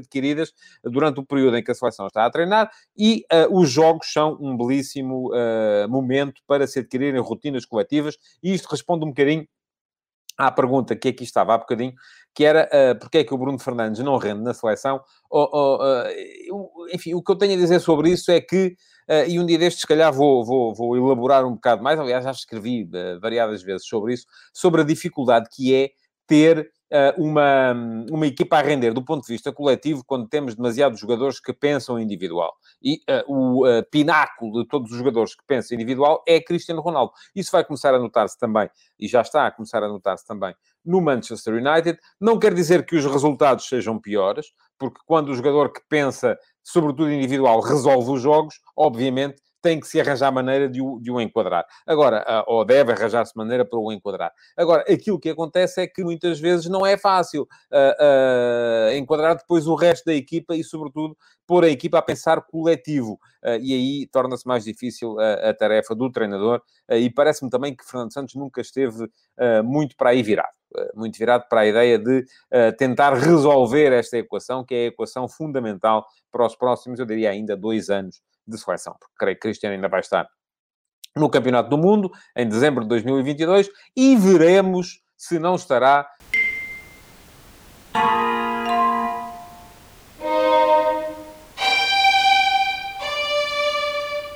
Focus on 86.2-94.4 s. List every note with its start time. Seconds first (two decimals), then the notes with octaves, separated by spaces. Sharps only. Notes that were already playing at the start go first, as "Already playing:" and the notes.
86.34 C7
87.95 A#3 F4 G#4 A5 B5 C#6
88.66 F5 C6
90.21 D#4 C5
91.60 G5
93.00 D5